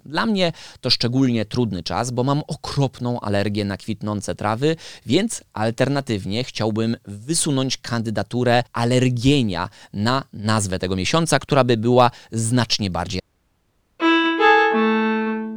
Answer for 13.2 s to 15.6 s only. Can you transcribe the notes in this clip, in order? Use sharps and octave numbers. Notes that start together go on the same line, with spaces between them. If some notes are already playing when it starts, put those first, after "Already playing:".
E4
G#4 A4
A3